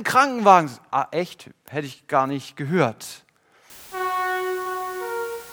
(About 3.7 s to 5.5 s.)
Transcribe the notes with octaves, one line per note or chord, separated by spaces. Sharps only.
F#4
F#4
A#4